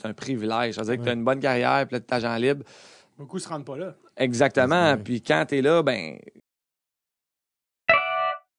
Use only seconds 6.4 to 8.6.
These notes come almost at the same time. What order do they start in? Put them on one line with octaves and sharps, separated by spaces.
E5 D5 F#5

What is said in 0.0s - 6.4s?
C'est un privilège. Ça veut dire que tu as une bonne carrière, puis là, tu es agent libre. Beaucoup se rendent pas là. Exactement. Puis quand tu es là, ben,